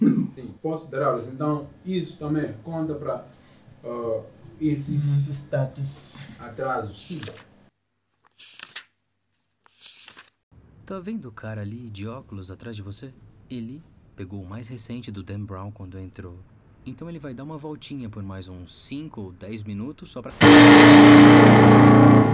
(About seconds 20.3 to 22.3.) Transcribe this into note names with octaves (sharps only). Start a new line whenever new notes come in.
A#2 D3 G#3 D4 A#4